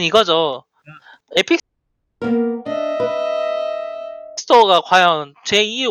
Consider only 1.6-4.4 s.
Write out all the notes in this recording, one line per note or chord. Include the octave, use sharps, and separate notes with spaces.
A#3 B3 A#4
D4 D#5 E5
B4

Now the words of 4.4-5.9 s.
스토어가 과연 제2의